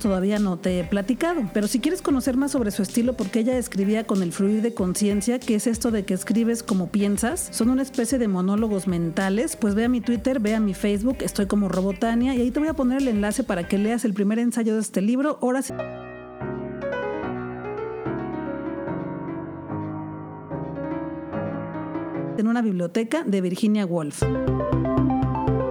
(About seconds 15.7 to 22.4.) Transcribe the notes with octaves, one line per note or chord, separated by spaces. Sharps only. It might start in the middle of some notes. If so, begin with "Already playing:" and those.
Already playing: B1 B2 E5
D#5
C#2 B2
C#5
B4
G#4
D#4
B1 B2 F#4
G#4
A4
C#2 B2 E4
F#4
D#4
C#4
E4
C#4
F#1 F#2 E3 D#4
E4
G#1 G#2 D#3 D#4
D#2 C#3 E3 D#4
C#4
D#4
E4
A1 G#2 E3 C#4
C#4
D#4
E4
C#3 E3 E4